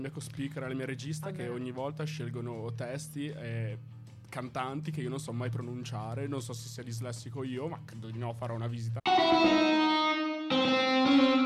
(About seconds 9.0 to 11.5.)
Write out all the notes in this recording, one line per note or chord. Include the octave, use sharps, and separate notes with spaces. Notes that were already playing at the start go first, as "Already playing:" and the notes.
F#4
E4
E4
D#4
C4
C4
C#4
C4